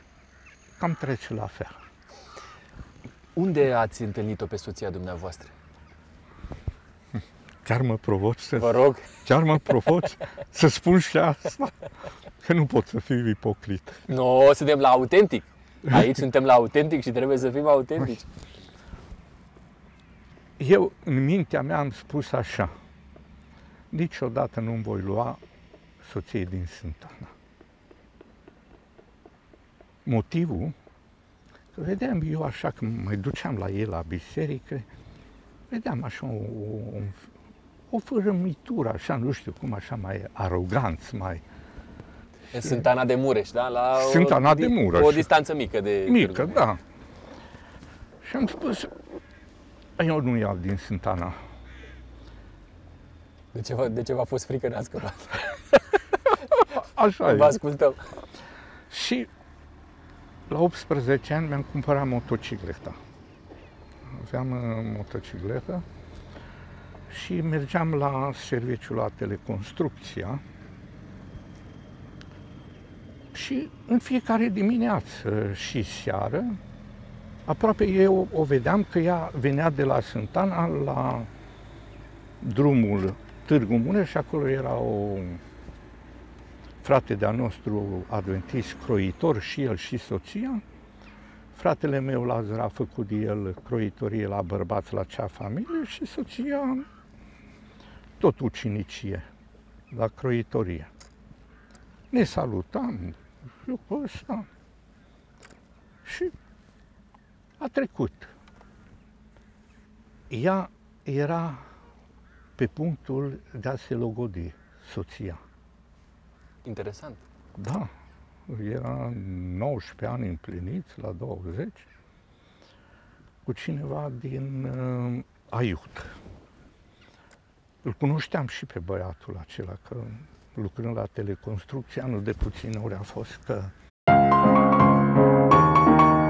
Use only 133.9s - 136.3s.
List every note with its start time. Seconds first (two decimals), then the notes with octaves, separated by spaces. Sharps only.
134.07 C#2 F5
134.32 C6
134.43 C#3 G#3 C4
134.55 C#6
134.72 C#6
134.80 C#2 C6
135.15 C#3 G#3 C4
135.51 D#2 C#6
135.75 C#6
135.87 D#3 A#3
135.99 C#6